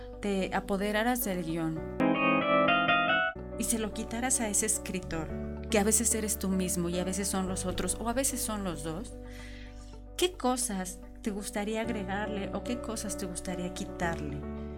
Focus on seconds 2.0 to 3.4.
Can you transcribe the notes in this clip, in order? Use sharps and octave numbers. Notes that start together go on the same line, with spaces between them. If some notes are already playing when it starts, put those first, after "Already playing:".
Already playing: E3 G#3 C4 D#4
C#5 D#5
D5 E5
D#5 F5
D#5 F5
E5 F#5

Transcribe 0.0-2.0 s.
te apoderaras del guion